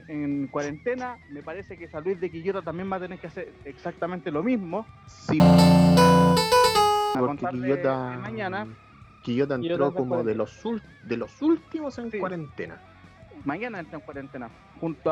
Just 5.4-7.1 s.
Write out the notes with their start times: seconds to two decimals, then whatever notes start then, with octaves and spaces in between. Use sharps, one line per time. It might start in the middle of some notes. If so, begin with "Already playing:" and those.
Already playing: F2 D3 F3
5.59 A4
5.97 B4
6.37 A4
6.52 B4
6.64 A4
6.75 G#4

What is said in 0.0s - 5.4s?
en cuarentena, me parece que San Luis de Quillota también va a tener que hacer exactamente lo mismo. Sí,